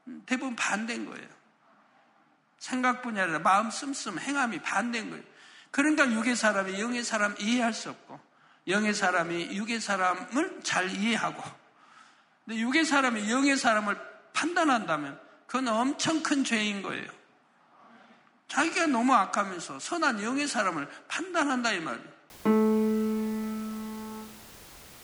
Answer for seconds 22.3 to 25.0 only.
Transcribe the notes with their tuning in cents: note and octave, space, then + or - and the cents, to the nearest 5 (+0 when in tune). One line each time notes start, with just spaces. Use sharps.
A3 -20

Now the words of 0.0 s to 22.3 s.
대부분 반대인 거예요. 생각뿐이 아니라 마음 씀씀 행함이 반대인 거예요. 그러니까 육의 사람이 영의 사람 이해할 수 없고 영의 사람이 육의 사람을 잘 이해하고 근데 육의 사람이 영의 사람을 판단한다면 그건 엄청 큰 죄인 거예요. 자기가 너무 악하면서 선한 영의 사람을 판단한다 이 말이에요.